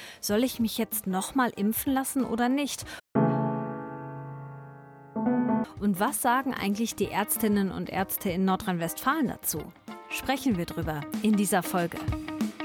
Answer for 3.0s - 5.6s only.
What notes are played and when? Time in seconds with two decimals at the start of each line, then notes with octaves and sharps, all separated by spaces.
3.15 C#3 E3 A3
5.16 A3
5.26 B3
5.48 A3